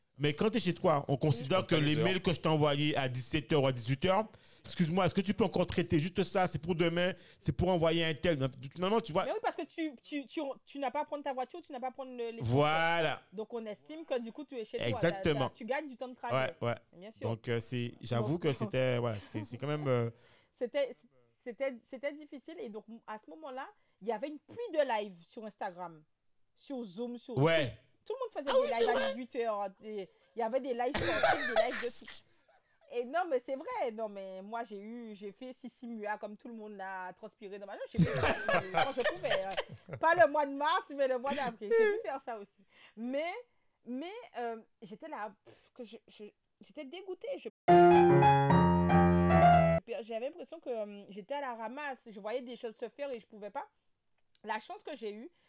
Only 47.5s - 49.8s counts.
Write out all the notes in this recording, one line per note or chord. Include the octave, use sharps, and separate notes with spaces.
F3 F5
G#5
G5
C#3
G#5
F2 A#5
F2 G5
E2 E5
F5
E5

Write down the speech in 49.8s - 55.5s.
J'avais l'impression que euh, j'étais à la ramasse. Je voyais des choses se faire et je pouvais pas. La chance que j'ai eue,